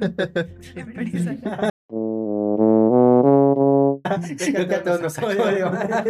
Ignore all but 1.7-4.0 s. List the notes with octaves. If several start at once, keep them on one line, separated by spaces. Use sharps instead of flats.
A2
G#2
A2
B2
C#3
C#3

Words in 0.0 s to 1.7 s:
empresas.